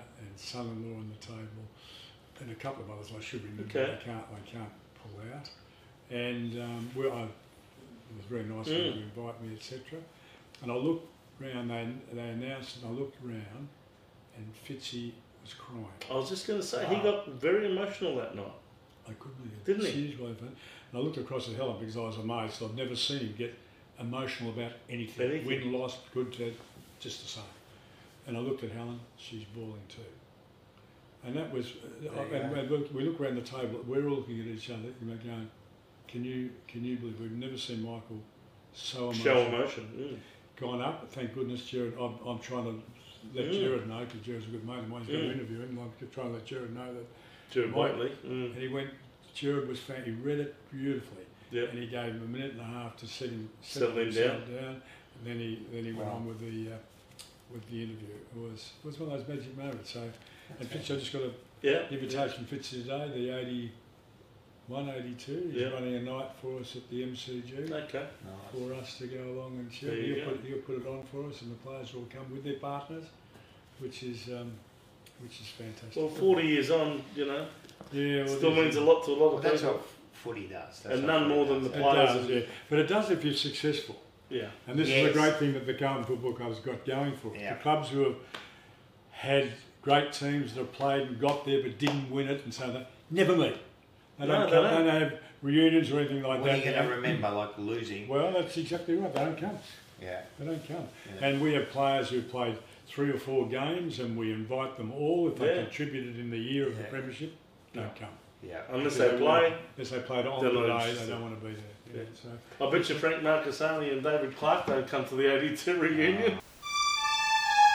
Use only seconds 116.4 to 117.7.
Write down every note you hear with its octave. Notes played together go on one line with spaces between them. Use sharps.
D6
A5
G#5